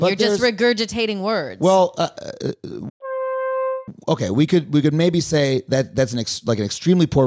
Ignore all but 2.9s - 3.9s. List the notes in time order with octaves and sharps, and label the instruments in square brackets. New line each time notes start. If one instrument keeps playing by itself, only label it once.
[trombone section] C5